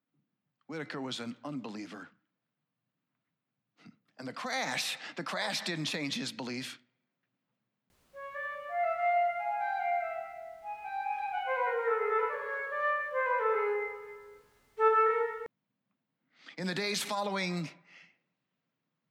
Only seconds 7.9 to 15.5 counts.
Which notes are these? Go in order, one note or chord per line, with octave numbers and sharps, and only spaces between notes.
C#5
D5
F5
E5
F5
G#5
G5
F5
E5
G#5
G5
G#5
G5
F#5
C5
B4
A#4
A#4
A4
G#4
A4
B4
D5
C#5
D5
C5
B4
A4
G#4
A4
A4
A#4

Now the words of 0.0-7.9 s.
Whitaker was an unbeliever. And the crash, the crash didn't change his belief.